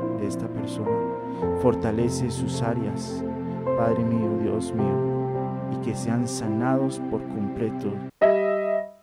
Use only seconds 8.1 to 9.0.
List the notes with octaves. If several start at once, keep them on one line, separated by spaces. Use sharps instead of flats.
G3 D#5 E5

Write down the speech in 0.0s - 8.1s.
de esta persona. Fortalece sus áreas, Padre mío, Dios mío, y que sean sanados por completo